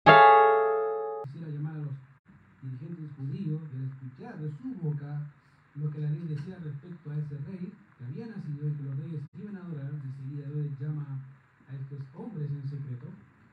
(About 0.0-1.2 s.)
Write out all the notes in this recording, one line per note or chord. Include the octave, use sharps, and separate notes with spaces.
G#4 A4 C#5 E5 F5